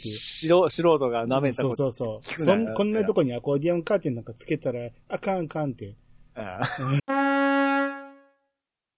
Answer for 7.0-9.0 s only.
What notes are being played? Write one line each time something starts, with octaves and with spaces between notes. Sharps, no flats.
C#4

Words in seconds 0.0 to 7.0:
素人素人が舐めたそうこと。そうそう。聞くなよそんこんなとこにアコーディオンカーテンなんかつけたら、あかんあかんって。あ